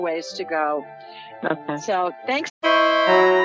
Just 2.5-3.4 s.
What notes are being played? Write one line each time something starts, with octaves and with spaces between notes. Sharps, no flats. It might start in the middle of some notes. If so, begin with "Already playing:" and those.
E4 C5 D#5 C#6
F#3 A#5 B5